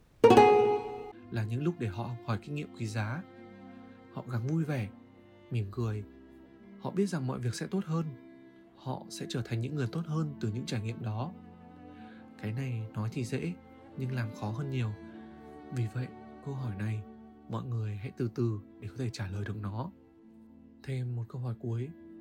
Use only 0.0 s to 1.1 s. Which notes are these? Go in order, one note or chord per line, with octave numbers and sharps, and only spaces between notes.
A#4
F#4
G#4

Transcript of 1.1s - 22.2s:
là những lúc để họ học hỏi kinh nghiệm quý giá. Họ gắng vui vẻ, mỉm cười họ biết rằng mọi việc sẽ tốt hơn. Họ sẽ trở thành những người tốt hơn từ những trải nghiệm đó. Cái này nói thì dễ, nhưng làm khó hơn nhiều. Vì vậy, câu hỏi này, mọi người hãy từ từ để có thể trả lời được nó. Thêm một câu hỏi cuối.